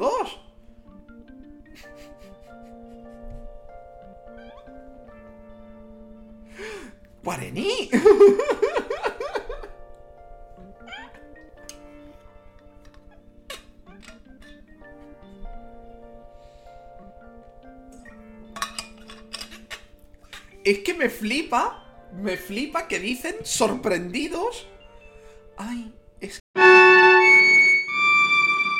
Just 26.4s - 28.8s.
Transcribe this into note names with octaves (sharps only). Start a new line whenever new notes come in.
F#4 A5
C#7
D6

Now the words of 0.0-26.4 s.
2. ¡Guarení! es que me flipa, me flipa que dicen sorprendidos. Es